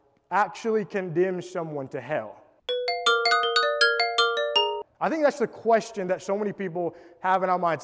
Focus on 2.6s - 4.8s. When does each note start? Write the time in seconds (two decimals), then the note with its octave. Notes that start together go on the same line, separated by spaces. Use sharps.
2.69 B4
2.88 F5
3.06 A#4 D6 F6
3.25 F5
3.31 D#6 F#6
3.43 A#4
3.56 D#6 F#6
3.63 D5
3.81 A#4 F6 G#6
4.00 F5
4.18 A#4 D6 F6
4.37 D5
4.56 G#4 A#5